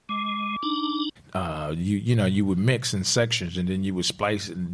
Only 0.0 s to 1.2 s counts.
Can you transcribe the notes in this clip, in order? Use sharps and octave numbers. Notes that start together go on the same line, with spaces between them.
G#3 D6
D4 D#4